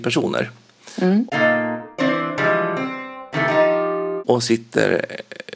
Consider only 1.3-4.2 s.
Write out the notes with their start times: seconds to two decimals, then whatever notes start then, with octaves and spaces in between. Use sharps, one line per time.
1.32 A#2 A#3 D#4 A4 F5
1.98 E3 C4 D4 C5 D5
2.38 E3 F3 G3 G#3
2.77 C4
3.33 C3 D#3 E3 A3
3.48 F3 D#4 G4